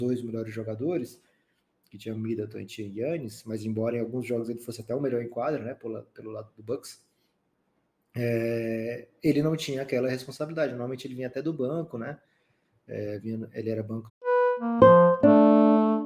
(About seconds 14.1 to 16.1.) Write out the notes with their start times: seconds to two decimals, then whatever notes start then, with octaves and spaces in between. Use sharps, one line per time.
14.25 B4
14.60 A#3
14.82 F3 C5
15.23 A3 D4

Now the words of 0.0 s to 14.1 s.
dois melhores jogadores, que tinha Middleton e tinha Yannis, mas embora em alguns jogos ele fosse até o melhor em quadra, né, pelo, pelo lado do Bucks, é, ele não tinha aquela responsabilidade. Normalmente ele vinha até do banco, né? É, vinha, ele era banco